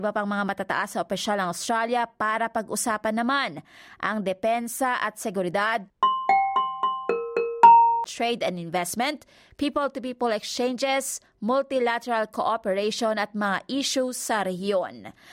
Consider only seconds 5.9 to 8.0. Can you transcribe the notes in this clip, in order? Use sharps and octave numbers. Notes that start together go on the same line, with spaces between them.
C6
G5
C6
C6
A#4
A#4
A#5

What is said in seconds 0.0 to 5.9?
iba pang mga matataas sa opisyal ng Australia para pag-usapan naman ang depensa at seguridad,